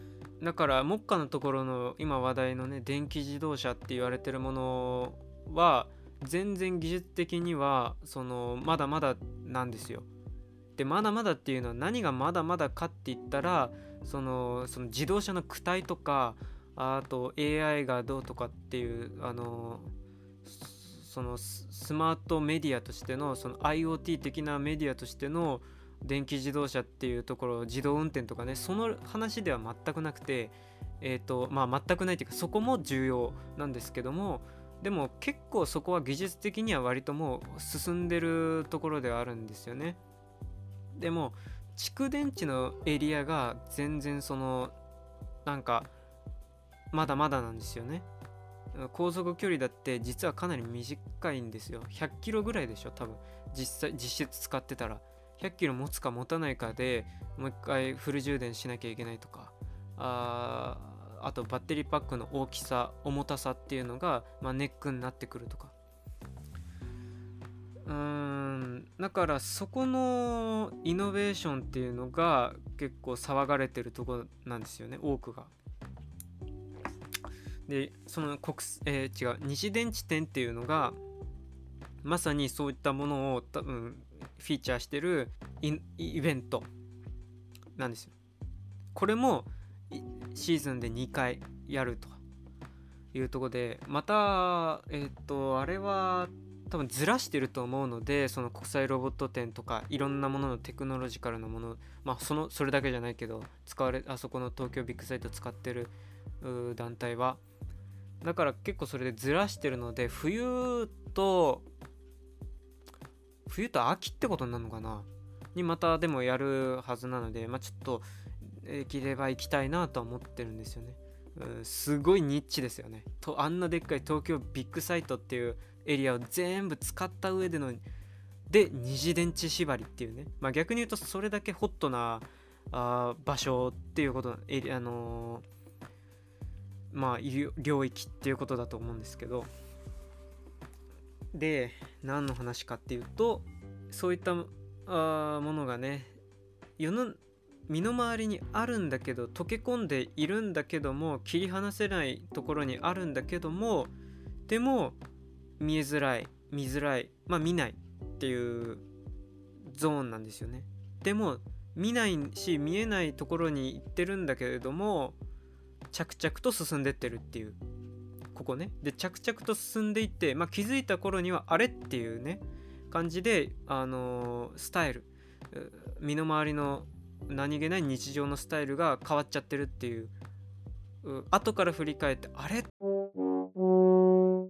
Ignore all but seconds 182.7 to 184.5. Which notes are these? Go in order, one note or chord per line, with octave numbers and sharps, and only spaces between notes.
G3
F#2
F#3